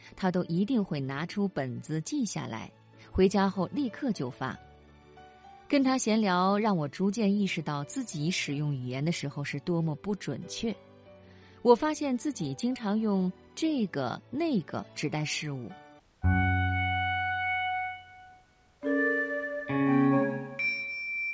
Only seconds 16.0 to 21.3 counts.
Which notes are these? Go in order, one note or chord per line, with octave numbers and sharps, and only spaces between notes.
F#2 F#5
C#4 A4 A#4 D5
C#3
B3 G5
A3 C4 C#5
D7